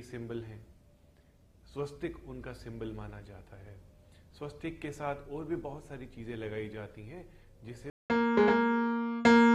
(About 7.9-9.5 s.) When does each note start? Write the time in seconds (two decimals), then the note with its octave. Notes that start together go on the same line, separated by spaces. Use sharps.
8.10 A#3
8.37 G#3
8.48 A#3
9.25 A#3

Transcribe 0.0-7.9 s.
सिंबल हैं। स्वस्तिक उनका सिंबल माना जाता है। स्वस्तिक के साथ और भी बहुत सारी चीज़ें लगाई जाती हैं, जिसे